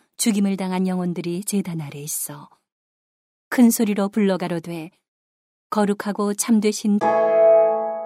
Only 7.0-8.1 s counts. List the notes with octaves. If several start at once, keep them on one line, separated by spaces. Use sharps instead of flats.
E3 A3 E4 G#4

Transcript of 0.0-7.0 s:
죽임을 당한 영혼들이 제단 아래 있어 큰 소리로 불러가로되 거룩하고 참되신